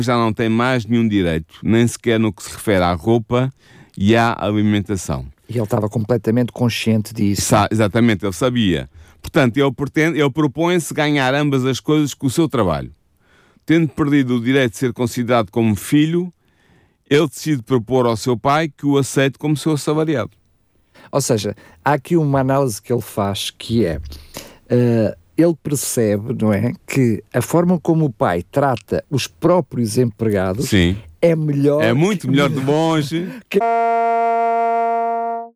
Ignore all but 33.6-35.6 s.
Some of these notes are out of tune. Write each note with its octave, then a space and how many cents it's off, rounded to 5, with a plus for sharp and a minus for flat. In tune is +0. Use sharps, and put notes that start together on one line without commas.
A#3 -15